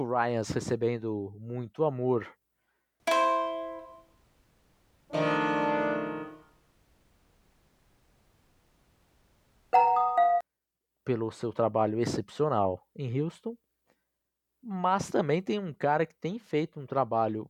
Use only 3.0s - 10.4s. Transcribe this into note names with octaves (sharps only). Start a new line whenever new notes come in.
E4 C5
B1 D#3 F3 A3 D4
B4 F#5 A#5
D#6
F5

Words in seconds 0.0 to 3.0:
Ryans recebendo muito amor